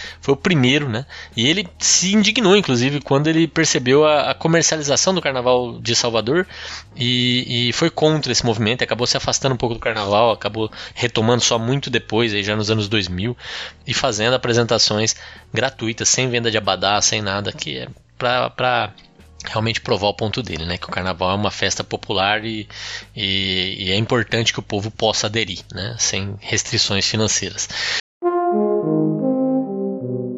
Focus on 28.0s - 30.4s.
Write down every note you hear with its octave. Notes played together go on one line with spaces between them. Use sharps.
F4
G#3
D#3
C4
G3
B2